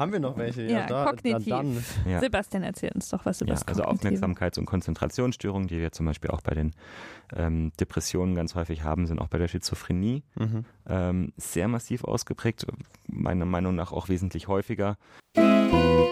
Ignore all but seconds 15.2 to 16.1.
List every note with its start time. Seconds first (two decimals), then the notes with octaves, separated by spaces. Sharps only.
15.37 G#3 C4 E4 E5
15.73 E2 F4 B4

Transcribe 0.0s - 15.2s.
Haben wir noch welche? Ja, ja da, kognitiv. Da, dann. Ja. Sebastian, erzähl uns doch was über ja, das Also Aufmerksamkeits- und Konzentrationsstörungen, die wir zum Beispiel auch bei den ähm, Depressionen ganz häufig haben, sind auch bei der Schizophrenie mhm. ähm, sehr massiv ausgeprägt, meiner Meinung nach auch wesentlich häufiger.